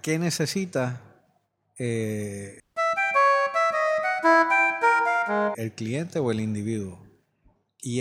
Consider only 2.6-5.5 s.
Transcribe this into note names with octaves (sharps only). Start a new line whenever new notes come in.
E5
G5
C#5
E5
D#5
F#5
E4
G5
A#4
F5
G#3